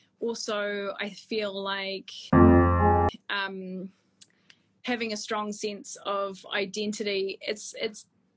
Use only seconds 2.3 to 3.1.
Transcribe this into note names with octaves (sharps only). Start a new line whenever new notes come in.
F2
G#3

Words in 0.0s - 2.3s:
also I feel like